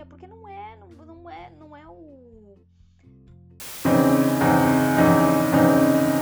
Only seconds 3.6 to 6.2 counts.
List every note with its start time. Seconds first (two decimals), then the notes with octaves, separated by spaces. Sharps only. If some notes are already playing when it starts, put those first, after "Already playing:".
3.85 E2 C#3 E3 C4 D#4
4.41 E2 C#3 E3 C4 D#4
4.97 E2 C#3 E3 C4 D#4
5.52 E2 C#3 E3 C4 D#4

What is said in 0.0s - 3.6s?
Porque não é, não, não é, não é o